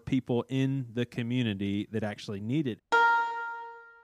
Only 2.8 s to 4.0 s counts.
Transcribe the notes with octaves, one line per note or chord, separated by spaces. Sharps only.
A#4